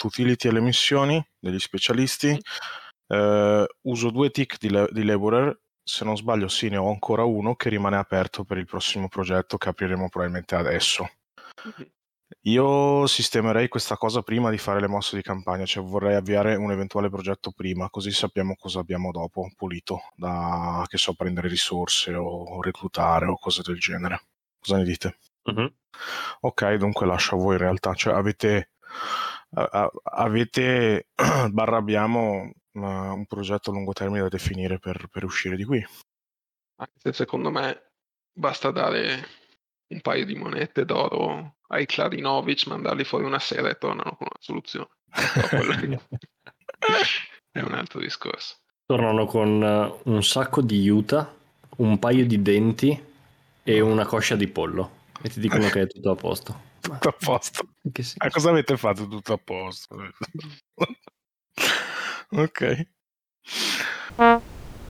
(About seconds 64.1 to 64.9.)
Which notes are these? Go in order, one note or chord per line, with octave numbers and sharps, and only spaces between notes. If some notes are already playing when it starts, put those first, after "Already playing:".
A#3